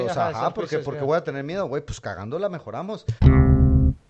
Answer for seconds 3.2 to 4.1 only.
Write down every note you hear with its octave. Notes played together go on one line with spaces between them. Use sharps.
D#1 C#2 C3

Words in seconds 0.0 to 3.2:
o sea, porque, porque voy a tener miedo, güey, pues cagándola mejoramos.